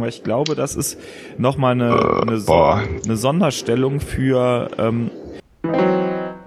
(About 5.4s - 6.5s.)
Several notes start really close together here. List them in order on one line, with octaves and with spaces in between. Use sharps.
E3 D#4 C4 F#3